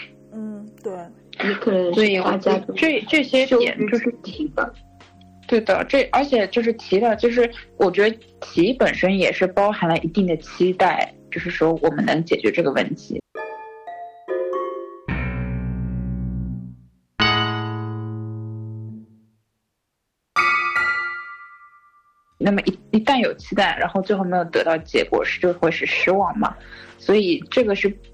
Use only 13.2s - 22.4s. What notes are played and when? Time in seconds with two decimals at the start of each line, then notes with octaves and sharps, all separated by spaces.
13.35 A4 D#5 A5
13.87 F5
14.28 F4 F#4 A4 C5 D#5
14.53 F4 G4 C#6
15.08 B1 C3
17.20 A2 G#3 F#5
20.36 D6 D#6 F6 B6 C#7 D#7
20.76 F6 B6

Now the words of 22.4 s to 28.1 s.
那么一一旦有期待，然后最后没有得到结果，是就会是失望嘛。所以这个是